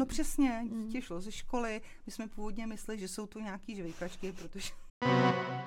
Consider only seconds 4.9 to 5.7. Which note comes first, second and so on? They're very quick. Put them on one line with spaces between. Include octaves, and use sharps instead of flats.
B3 C3 F#3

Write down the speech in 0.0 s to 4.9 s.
no přesně, dítě šlo ze školy, my jsme původně mysleli, že jsou tu nějaký žvejkačky, protože